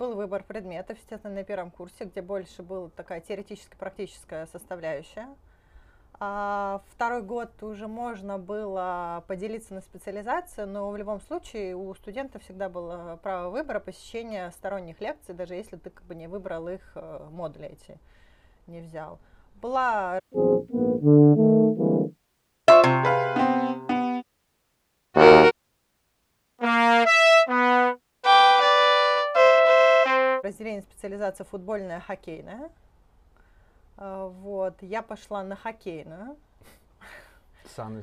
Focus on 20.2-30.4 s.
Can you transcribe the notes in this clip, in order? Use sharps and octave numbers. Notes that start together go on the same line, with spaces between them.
A#1 E2 F#3 C4 G#4 C5
A#1 G#2 A#3 B3
D3
D#3 A3
D3 E3 G3 G#3 A#3 C4
F4 C5 E5 C#6
C3
G#4 B4 F5
B3 C4
B3
D#2 F#4 A#4
A#3
E5
B3
B4 G5 D6
D5
C5 E5
C5
C4